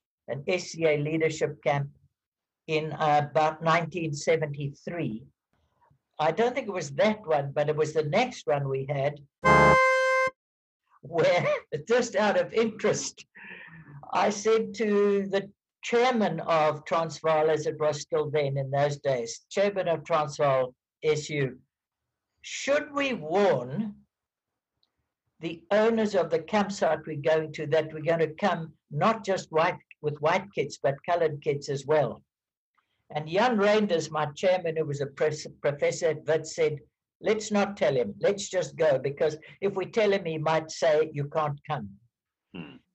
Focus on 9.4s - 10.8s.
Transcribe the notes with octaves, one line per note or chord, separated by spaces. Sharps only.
D2 D3 F3 G#3 C5 C6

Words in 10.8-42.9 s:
where, just out of interest, I said to the chairman of Transvaal, as it was still then in those days, chairman of Transvaal SU, should we warn the owners of the campsite we're going to that we're going to come not just white with white kids but colored kids as well? And Jan Reinders, my chairman, who was a professor at Wits, said, let's not tell him. Let's just go because if we tell him, he might say, you can't come. Hmm.